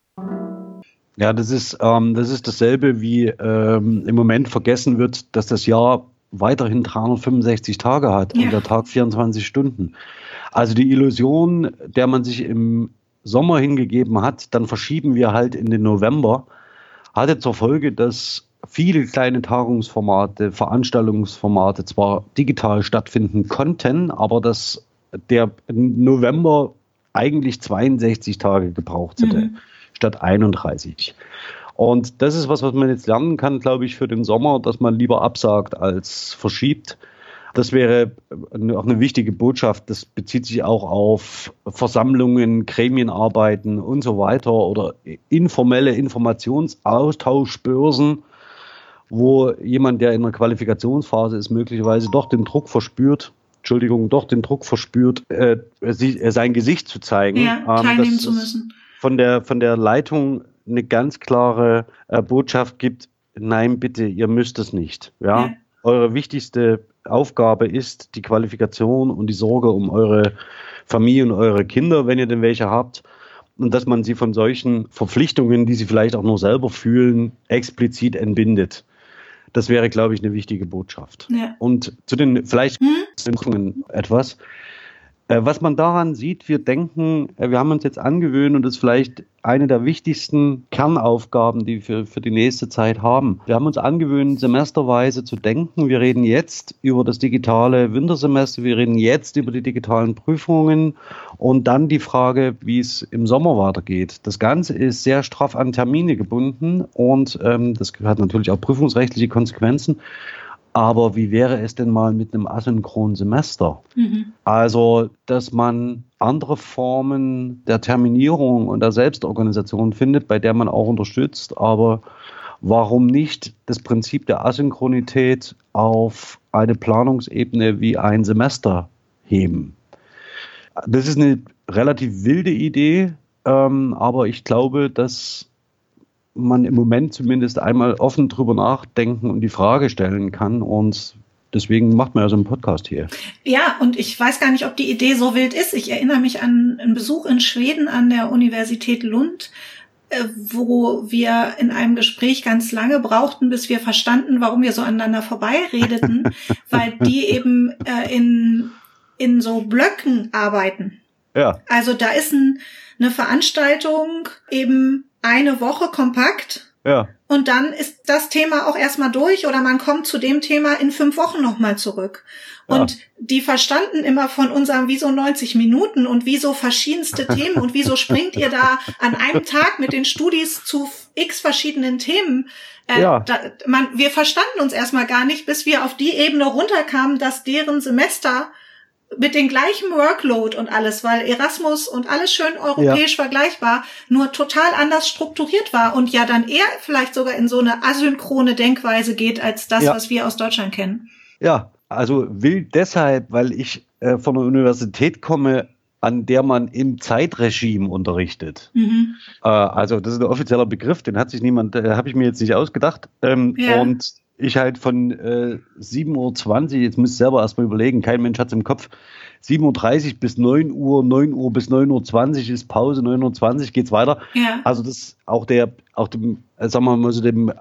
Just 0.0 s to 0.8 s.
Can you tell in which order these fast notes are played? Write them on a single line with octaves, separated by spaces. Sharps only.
F#3 G3 A3 A#3 E4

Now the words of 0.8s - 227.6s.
Ja, das ist, ähm, das ist dasselbe, wie ähm, im Moment vergessen wird, dass das Jahr weiterhin 365 Tage hat ja. und der Tag 24 Stunden. Also die Illusion, der man sich im Sommer hingegeben hat, dann verschieben wir halt in den November, hatte zur Folge, dass viele kleine Tagungsformate, Veranstaltungsformate zwar digital stattfinden konnten, aber dass der November eigentlich 62 Tage gebraucht hätte, mhm. statt 31. Und das ist was, was man jetzt lernen kann, glaube ich, für den Sommer, dass man lieber absagt als verschiebt. Das wäre auch eine wichtige Botschaft. Das bezieht sich auch auf Versammlungen, Gremienarbeiten und so weiter oder informelle Informationsaustauschbörsen wo jemand, der in einer Qualifikationsphase ist, möglicherweise doch den Druck verspürt, Entschuldigung, doch den Druck verspürt, äh, sie, äh, sein Gesicht zu zeigen. Ja, ähm, teilnehmen zu müssen. Von der, von der Leitung eine ganz klare äh, Botschaft gibt, nein, bitte, ihr müsst es nicht. Ja? ja? Eure wichtigste Aufgabe ist die Qualifikation und die Sorge um eure Familie und eure Kinder, wenn ihr denn welche habt. Und dass man sie von solchen Verpflichtungen, die sie vielleicht auch nur selber fühlen, explizit entbindet. Das wäre, glaube ich, eine wichtige Botschaft. Ja. Und zu den vielleicht hm? etwas. Äh, was man daran sieht, wir denken, äh, wir haben uns jetzt angewöhnt und das ist vielleicht eine der wichtigsten Kernaufgaben, die wir für die nächste Zeit haben. Wir haben uns angewöhnt, semesterweise zu denken. Wir reden jetzt über das digitale Wintersemester, wir reden jetzt über die digitalen Prüfungen und dann die Frage, wie es im Sommer weitergeht. Das Ganze ist sehr straff an Termine gebunden und ähm, das hat natürlich auch prüfungsrechtliche Konsequenzen. Aber wie wäre es denn mal mit einem asynchronen Semester? Mhm. Also, dass man andere Formen der Terminierung und der Selbstorganisation findet, bei der man auch unterstützt. Aber warum nicht das Prinzip der Asynchronität auf eine Planungsebene wie ein Semester heben? Das ist eine relativ wilde Idee, ähm, aber ich glaube, dass man im Moment zumindest einmal offen drüber nachdenken und die Frage stellen kann. Und deswegen macht man ja so einen Podcast hier. Ja, und ich weiß gar nicht, ob die Idee so wild ist. Ich erinnere mich an einen Besuch in Schweden an der Universität Lund äh, wo wir in einem Gespräch ganz lange brauchten, bis wir verstanden, warum wir so aneinander vorbeiredeten, weil die eben äh, in, in so Blöcken arbeiten. Ja. Also da ist ein, eine Veranstaltung eben eine Woche kompakt. Ja. Und dann ist das Thema auch erstmal durch oder man kommt zu dem Thema in fünf Wochen nochmal zurück. Und ja. die verstanden immer von unserem wieso 90 Minuten und wieso verschiedenste Themen und wieso springt ihr da an einem Tag mit den Studis zu x verschiedenen Themen. Äh, ja. Da, man, wir verstanden uns erstmal gar nicht, bis wir auf die Ebene runterkamen, dass deren Semester mit dem gleichen Workload und alles, weil Erasmus und alles schön europäisch ja. vergleichbar, nur total anders strukturiert war und ja dann eher vielleicht sogar in so eine asynchrone Denkweise geht als das, ja. was wir aus Deutschland kennen. Ja, also will deshalb, weil ich äh, von der Universität komme, an der man im Zeitregime unterrichtet. Mhm. Äh, also das ist ein offizieller Begriff, den hat sich niemand, äh, habe ich mir jetzt nicht ausgedacht. Ähm, ja. Und ich halt von äh, 7.20 Uhr, jetzt müsst ihr selber erstmal überlegen, kein Mensch hat es im Kopf, 7.30 Uhr bis 9 Uhr, 9 Uhr bis 9.20 Uhr ist Pause, 9.20 Uhr geht's weiter. Ja. Also das auch der, auch dem, äh, sagen wir mal so dem